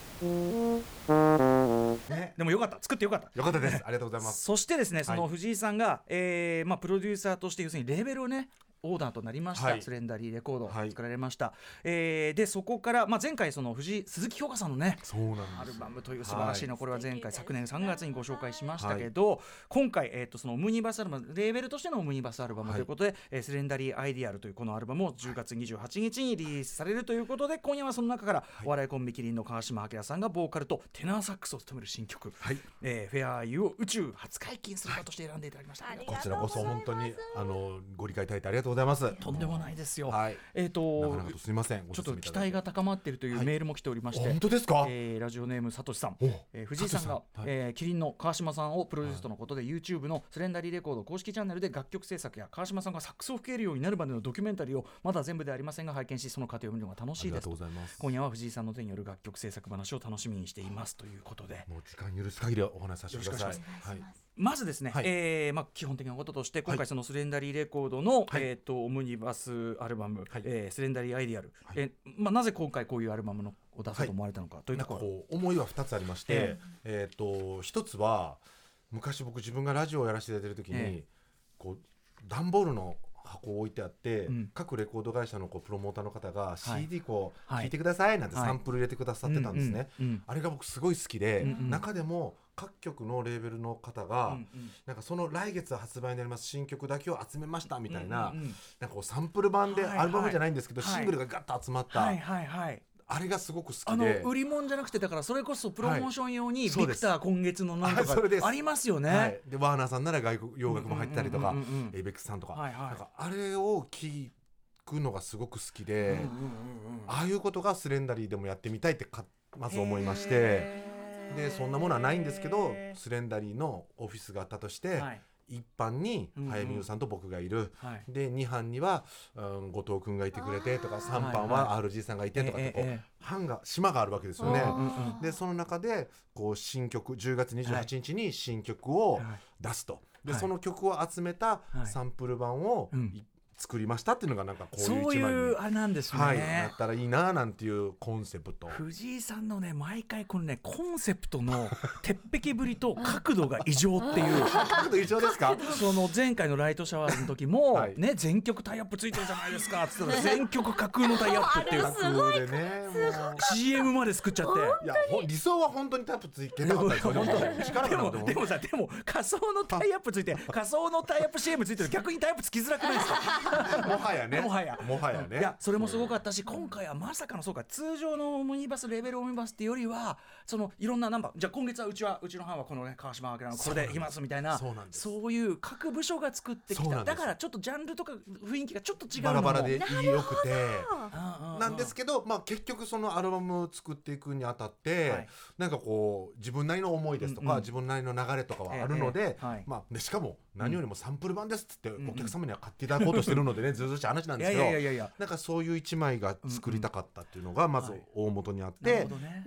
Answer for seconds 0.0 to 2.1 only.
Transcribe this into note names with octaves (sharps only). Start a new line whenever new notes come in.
F3
A#3
D#3
C3
A#2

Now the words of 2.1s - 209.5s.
ね。でもよかった。作ってよかった。よかったです。ありがとうございます。そしてですね、そのはい。藤井さんが、えーまあ、プロデューサーとして、要するにレーベルをね、オーダーとなりました、はい。スレンダリーレコード、はい。作られました、えーでそこから、まあ、前回その藤井鈴木京香さんのねそうなんですアルバムという素晴らしいの、はこれは前回昨年3月にご紹介しましたけど、今回、えー、とそのオムニバスアルバムレーベルとしてのオムニバスアルバムということで、えースレンダリーアイディアルというこのアルバムを10月28日にリリースされるということで今夜はその中からお笑いコンビキリンの川島明さんがボーカルとテナーサックスを務める新曲「はい。えーフェアーユーを宇宙初解禁する歌として選んでいただきました。こちらこそ本当にあのご理解いただいてありがとうごございます。とんでもないですよ。はい。えっ、となかなかとすみません。ごちょっと期待が高まっているというはい。メールも来ておりまして、本当ですか？えーラジオネームさとしさん。お、えー藤井さんがはい。えーキリンの川島さんをプロデュースとのことで、YouTube のスレンダリーレコード公式チャンネルで楽曲制作や川島さんがサックスを吹けるようになるまでのドキュメンタリーをまだ全部ではありませんが拝見しその過程を見るのが楽しいです。ありがとうございます。今夜は藤井さんの手による楽曲制作話を楽しみにしています。ということで。もう時間許す限りお話しさせてください。よろしくおはいまずですね、はい。えーまあ、基本的なこととして今はい。回そのスレンダリーレコードの、はい。えー、とオムニバスアルバム、はい。えースレンダリーアイディアル、はい。えーまあ、なぜ今回こういうアルバムのを出そうと思われたのかというところ、こう思いは2つありまして、えっ、と一つは 昔僕自分がラジオをやらせていただいてる時に、ええ。こう段ボールの箱を置いてあって、うん。各レコード会社のこうプロモーターの方が CD こう、はい。聞いてくださいなんてはい。サンプル入れてくださってたんですね、うんうんうん。あれが僕すごい好きで、うんうん。中でも各局のレーベルの方が、うんうん。なんかその来月発売になります新曲だけを集めましたみたいな、うんうんうん。なんかこうサンプル版ではいはい。アルバムじゃないんですけど、はい。シングルがガッと集まった、はいはいはいあれがすごく好きあので売り物じゃなくてだからそれこそプロモーション用に、ビクター今月のなんかありますよね、はい、でワーナーさんなら外国洋楽も入ってたりとかエイベックスさんとか,、はい。はいなんかあれを聞くのがすごく好きで、ああいうことがスレンダリーでもやってみたいってかまず思いまして。でそんなものはないんですけどスレンダリーのオフィスがあったとして、はい一班に早見優さんと僕がいる、はい。で2班には、うん、後藤君がいてくれてとか3班は RG さんがいてとかってこう、班が島があるわけですよね。でその中でこう新曲10月28日に新曲をはい。出すと、ではい。その曲を集めたはい。サンプル版をうん。い作りましたっていうのがなんかこういうそういうあれなんですね、はい、なったらいいななんていうコンセプト。藤井さんのね毎回このねコンセプトの鉄壁ぶりと角度が異常っていう。角度一緒ですか？その前回のライトシャワーの時も、はい。ね全曲タイアップついてるじゃないですかっつったら全曲架空のタイアップっていう。角でねもう CM まで作っちゃって。いや 理想は本当にタイプついてなかったですよでもでもさでも仮想のタイアップついて仮想のタイアップ CM ついてる。逆にタイアップつきづらくないですか？もはやね。もはや。もはやね。いやそれもすごかったし今回はまさかのそうか通常のオムニバスレベルオムニバスっていうよりはそのいろんなナンバーじゃあ今月はうちはうちの班はこのね川島明のこれでいきますみたいなそうなんです。そういう各部署が作ってきた。だからちょっとジャンルとか雰囲気がちょっと違うバラバラで良くて。なんですけど、まあ、結局そのアルバムを作っていくにあたって、はい。なんかこう自分なりの思いですとか、うんうん。自分なりの流れとかはあるので、ええええはいまあ、でしかも何よりもサンプル版ですっつってお客様には買っていただこうとしてるのでね、ずうずうしい話なんですけどいやいやいやなんかそういう一枚が作りたかったっていうのがまずはい。大元にあって、なるほどね。